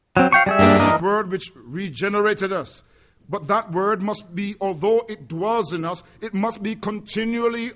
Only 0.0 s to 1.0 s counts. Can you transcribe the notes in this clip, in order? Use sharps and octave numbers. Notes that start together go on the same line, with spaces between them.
F#3 C4
F5 G5 C#6
G3 G#4 E5
G2 A#3 D4
E3 A#4 D#5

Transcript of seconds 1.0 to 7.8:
word which regenerated us. But that word must be, although it dwells in us, it must be continually